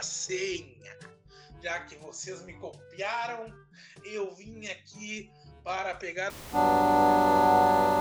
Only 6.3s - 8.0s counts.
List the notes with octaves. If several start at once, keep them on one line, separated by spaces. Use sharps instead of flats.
G2 F#3 B3 D4